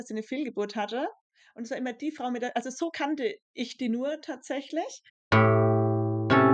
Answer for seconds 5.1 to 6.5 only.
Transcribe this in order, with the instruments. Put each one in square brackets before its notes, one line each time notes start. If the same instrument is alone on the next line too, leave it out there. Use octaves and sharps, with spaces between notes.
[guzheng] A2 G4
C3 C#4 A4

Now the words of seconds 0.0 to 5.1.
dass sie 'ne Fehlgeburt hatte. Und es war immer die Frau mit der also, so kannte ich die nur tatsächlich.